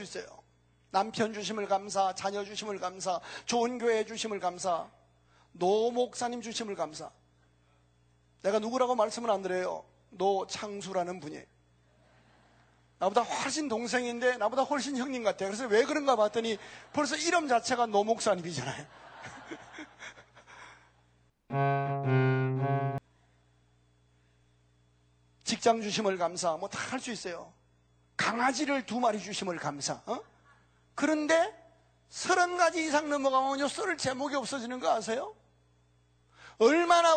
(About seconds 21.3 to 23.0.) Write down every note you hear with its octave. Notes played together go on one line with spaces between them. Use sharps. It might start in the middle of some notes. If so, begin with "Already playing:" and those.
C#3
C3
C#3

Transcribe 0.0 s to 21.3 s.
있어요. 남편 주심을 감사, 자녀 주심을 감사, 좋은 교회 주심을 감사, 노 목사님 주심을 감사. 내가 누구라고 말씀을 안 드려요. 노 창수라는 분이. 나보다 훨씬 동생인데 나보다 훨씬 형님 같아요. 그래서 왜 그런가 봤더니 벌써 이름 자체가 노 목사님이잖아요.